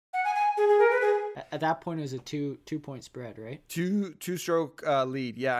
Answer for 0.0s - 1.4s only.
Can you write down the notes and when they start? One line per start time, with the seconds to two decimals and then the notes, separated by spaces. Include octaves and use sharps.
0.13 F#5
0.24 G#5
0.35 G#5
0.57 G#4
0.69 G#4
0.79 A#4
0.91 B4
1.01 G#4